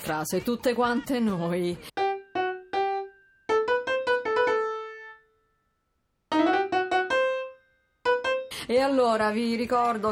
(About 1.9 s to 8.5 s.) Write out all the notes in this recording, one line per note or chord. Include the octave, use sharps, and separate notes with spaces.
G4
F#4
G4
A4
B4
C5
B4
A4
B4
A4
D#4
E4
F#4
G4
F#4
F#4
C5
B4
C5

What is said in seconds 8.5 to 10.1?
E allora vi ricordo